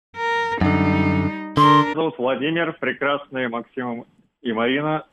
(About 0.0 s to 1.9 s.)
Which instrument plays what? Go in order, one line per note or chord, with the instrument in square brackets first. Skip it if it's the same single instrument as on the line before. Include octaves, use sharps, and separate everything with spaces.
[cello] A#4
[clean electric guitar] F#2 D3 [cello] G3 D#4
[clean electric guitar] D3 [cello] D4 A#4 [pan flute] C6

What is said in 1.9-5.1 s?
зовут Владимир, прекрасный Максим и Марина.